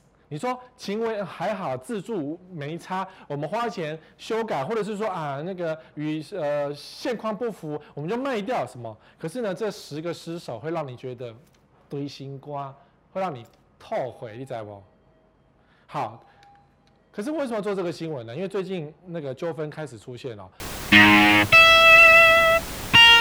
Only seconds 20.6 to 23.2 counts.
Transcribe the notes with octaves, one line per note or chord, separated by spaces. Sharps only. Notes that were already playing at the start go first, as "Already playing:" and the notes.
G#2
E5
A#4